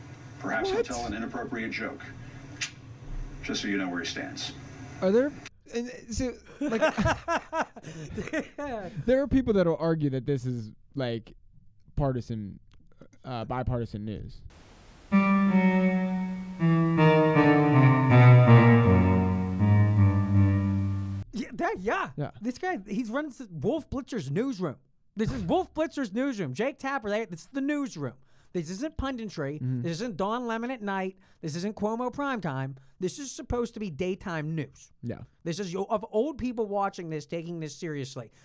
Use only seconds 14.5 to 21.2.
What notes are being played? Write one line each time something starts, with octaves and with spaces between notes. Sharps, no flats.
G3
F#3
E3
D#3
D3
C3
B2
A#2
F#2
G#2
G2
G2